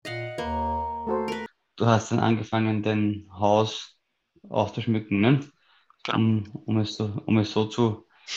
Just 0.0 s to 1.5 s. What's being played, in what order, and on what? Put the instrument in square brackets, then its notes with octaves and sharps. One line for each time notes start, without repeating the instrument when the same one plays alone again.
[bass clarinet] A#2 [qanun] D#5 F5 F#5
[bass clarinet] D#2 [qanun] A#3 [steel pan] B4
[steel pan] A3 F#4 C5 [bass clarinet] A4
[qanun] A#4 B4